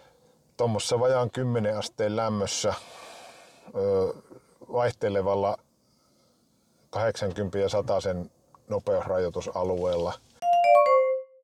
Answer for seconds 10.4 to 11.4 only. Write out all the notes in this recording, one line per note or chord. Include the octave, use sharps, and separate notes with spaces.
F5
F5
D5
C#6
C5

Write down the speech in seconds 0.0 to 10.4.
tuommoissa vajaan 10 asteen lämmössä ö, vaihtelevalla 80 ja 100 sen nopeusrajoitusalueella,